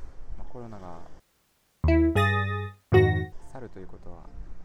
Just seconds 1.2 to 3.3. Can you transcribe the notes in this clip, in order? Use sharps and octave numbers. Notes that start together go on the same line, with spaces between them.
D#2 E4
G2 G#4 D#6 A6 A#6
F2 G#2 D#3 F#4 A#6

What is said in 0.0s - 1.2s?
まあ、コロナが